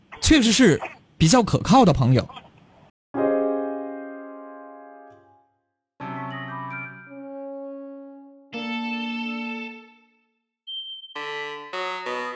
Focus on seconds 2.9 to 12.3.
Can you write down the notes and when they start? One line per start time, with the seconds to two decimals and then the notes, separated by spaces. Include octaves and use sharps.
3.14 C#4 F4 G4 G#4 C5 D#5
6.00 C3 F#3 C#4 A5
6.16 C#6 B6
6.31 D#6 A#6 F#7
6.48 B5 D6 G6
6.71 F6 G6 D7
7.09 C#4
8.54 A#3 D4 A4
10.67 G7
11.16 D3 B6
11.73 F#3 D#6
12.06 B2